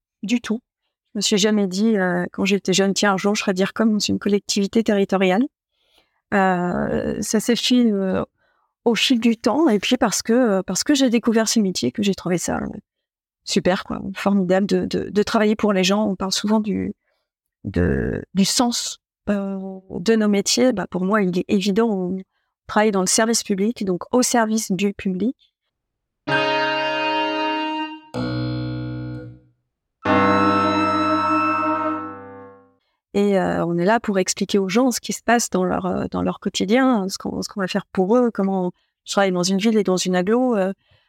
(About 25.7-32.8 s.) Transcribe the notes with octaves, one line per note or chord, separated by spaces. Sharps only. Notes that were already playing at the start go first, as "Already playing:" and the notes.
C#3 D#4 A#5 G6
B1
G2 C3 D#4 E6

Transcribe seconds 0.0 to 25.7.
du tout. Je me suis jamais dit, euh, quand j'étais jeune, tiens, un jour, je serais dire comme une collectivité territoriale. Ça s'est fait au fil du temps, et puis parce que parce que j'ai découvert ce métier, que j'ai trouvé ça super, formidable de, travailler pour les gens. On parle souvent du du sens de nos métiers, bah, pour moi, il est évident, on travaille dans le service public, donc au service du public.